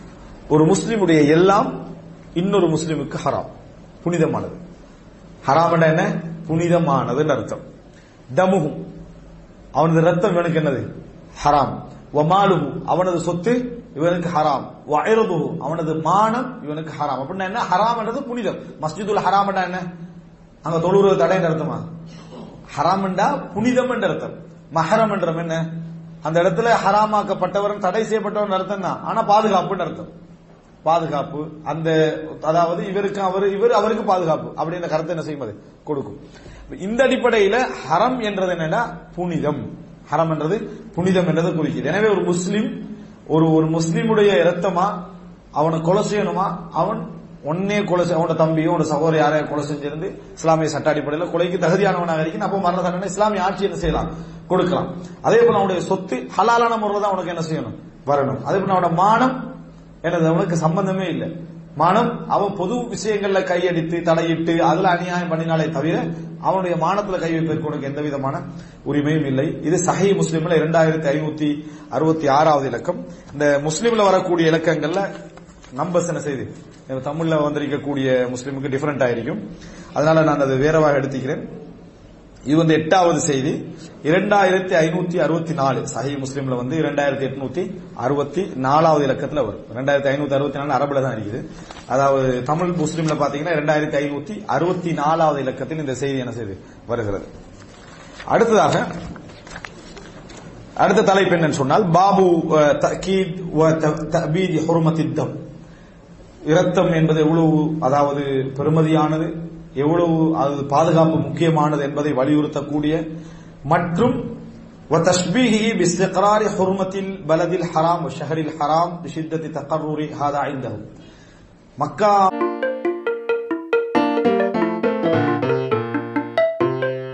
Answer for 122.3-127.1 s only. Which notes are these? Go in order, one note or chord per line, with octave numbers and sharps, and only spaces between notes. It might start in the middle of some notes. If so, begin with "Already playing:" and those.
Already playing: A#3 D4
F4
C5
F4
A#4
A#4
E4
A#4
A#3 D4 E4
A#4
G3 A#3
D5
F3 A3
E4
A3 C4 A#4
E3 E5
A#2 D3
F4
C3
A#4
A#2 A4
D4
D4
E5
C3 F4
C5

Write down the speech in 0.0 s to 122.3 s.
ஒரு முஸ்லிமுடைய எல்லாம் இன்னொரு முஸ்லிமுக்கு ஹராம் புனிதமானது. ஹராம் என்ன? புனிதமானதுன்னு அர்த்தம். தமுகும் அவனது ரத்தம் எனக்கு என்னது? ஹராம். வமாலுபு அவனது சொத்து இவனுக்கு ஹராம். வயருதுகு அவனது மானம் இவனுக்கு ஹராம். அப்படின்னா என்ன? ஹராம் என்றது புனிதம். மஸ்ஜிதுல் ஹராம்டா என்ன? அங்க தொழுவது தடைன்னு அர்த்தமா? ஹராம்ண்டா புனிதம் என்ற அர்த்தம். மஹரம் என்றம் என்ன? அந்த இடத்துல ஹராமாக்கப்பட்டவரும் தடை செய்யப்பட்டவன் அர்த்தம் தான். ஆனா பாதுகாப்புன்னு அர்த்தம். பாதுகாப்பு அந்த அதாவது இவருக்கு அவர் இவர் அவருக்கு பாதுகாப்பு. அப்படின்ற கருத்தை என்ன செய்யும் அது? கொடுக்கும். இந்த அடிப்படையில ஹரம் என்றது என்னன்னா புனிதம். ஹரம் என்றது புனிதம் என்றது குறிக்கிறது. எனவே ஒரு முஸ்லீம் ஒரு ஒரு முஸ்லீமுடைய இரத்தமா அவனை கொலை செய்யணுமா? அவன் ஒன்னே கொலை அவனோட தம்பியோ அவனோட சகோதரி யாரையும் கொலை செஞ்சிருந்து இஸ்லாமிய சட்ட அடிப்படையில் கொலைக்கு தகுதியானவனாக இருக்கணும் அப்போ மரண தண்டனை இஸ்லாமிய ஆட்சி என்ன செய்யலாம்? கொடுக்கலாம். அதே போல அவனுடைய சொத்து ஹலாலான முறையில் தான் அவனுக்கு என்ன செய்யணும்? வரணும். அதே போல அவனோட மானம் எனது அவனுக்கு சம்பந்தமே இல்லை. மானம் அவன் பொது விஷயங்கள்ல கையடித்து தலையிட்டு அதுல அநியாயம் பண்ணினாலே தவிர அவனுடைய மானத்துல கை வைப்பதற்கு எந்த விதமான உரிமையும் இல்லை. இது சஹி முஸ்லீம்ல இரண்டாயிரத்தி ஐநூத்தி அறுபத்தி ஆறாவது இலக்கம். இந்த முஸ்லீம்ல வரக்கூடிய இலக்கங்கள்ல நம்பர்ஸ் என்ன செய்து? தமிழ்ல வந்திருக்கக்கூடிய முஸ்லீமுக்கு டிஃபரெண்ட் ஆயிருக்கும் அதனால நான் அதை வேறவாக எடுத்துக்கிறேன். இது வந்து எட்டாவது செய்தி. இரண்டாயிரத்தி ஐநூத்தி அறுபத்தி நாலு சஹி முஸ்லீம்ல வந்து இரண்டாயிரத்தி எட்நூத்தி அறுபத்தி நாலாவது இலக்கத்துல வரும். இரண்டாயிரத்தி ஐநூத்தி அறுபத்தி நாலு அரபுல தான் இருக்குது. அதாவது தமிழ் முஸ்லீம்ல பாத்தீங்கன்னா இரண்டாயிரத்தி ஐநூத்தி அறுபத்தி நாலாவது இலக்கத்தில் இந்த செய்தி என்ன செய்து வருகிறது. அடுத்ததாக அடுத்த தலைப்பு என்னன்னு சொன்னால் பாபு அஹ், த- தபீதி ஹுர்மத்தித் இரத்தம் என்பது எவ்வளவு அதாவது பெருமதியானது எவ்வளவு அது பாதுகாப்பு முக்கியமானது என்பதை வலியுறுத்தக்கூடிய மற்றும் وتشبيهه باستقرار حرمة البلد الحرام والشهر الحرام بشدة تقرر هذا عندهم மக்கா